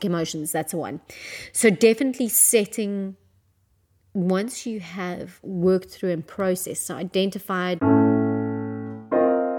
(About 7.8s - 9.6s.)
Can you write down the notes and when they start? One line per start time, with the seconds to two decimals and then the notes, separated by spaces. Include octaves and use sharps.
7.81 A2 A3 C#4
9.11 C4 F4 A#4 D#5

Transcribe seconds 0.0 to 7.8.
emotions. That's one. So definitely setting once you have worked through and processed, so identified,